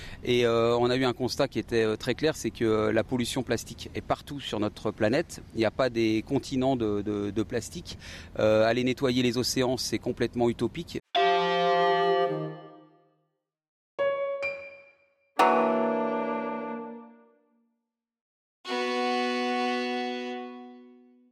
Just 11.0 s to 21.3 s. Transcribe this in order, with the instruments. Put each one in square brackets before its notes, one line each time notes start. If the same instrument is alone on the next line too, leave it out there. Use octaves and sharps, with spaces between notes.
[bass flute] G4 [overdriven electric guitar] C5 F5
[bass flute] D#3
[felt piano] C#5
D7
[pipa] E3 F#3 [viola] A#3 D4
[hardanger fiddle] B3 F#4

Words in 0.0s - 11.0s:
Et euh, on a eu un constat qui était euh, très clair, c'est que la pollution plastique est partout sur notre planète. Il n'y a pas des continents de, de, de plastique. Euh, aller nettoyer les océans, c'est complètement utopique.